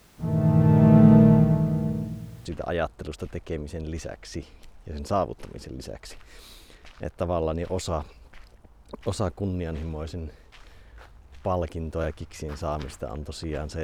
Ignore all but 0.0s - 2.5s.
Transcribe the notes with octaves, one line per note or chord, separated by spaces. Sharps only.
A#1 G2 D#3 E3 A3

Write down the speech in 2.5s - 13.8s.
siitä ajattelusta tekemisen lisäksi ja sen saavuttamisen lisäksi. Että tavallaan niin osa, osa kunnianhimoisen palkintoa ja kiksin saamista on tosiaan se,